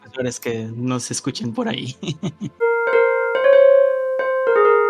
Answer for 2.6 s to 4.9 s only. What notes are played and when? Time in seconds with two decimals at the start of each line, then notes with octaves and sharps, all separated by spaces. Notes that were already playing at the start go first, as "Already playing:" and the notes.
Already playing: A#4
2.87 C5
2.93 A#4
3.35 C5
3.44 C#5
3.53 C5
4.19 C5
4.47 A#4
4.56 G#4
4.65 A#4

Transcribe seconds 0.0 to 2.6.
profesores que nos escuchen por ahí.